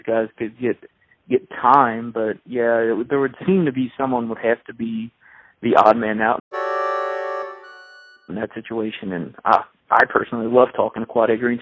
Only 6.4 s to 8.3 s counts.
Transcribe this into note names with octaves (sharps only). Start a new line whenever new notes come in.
F#4 G4 A4 C#5 D5
F#6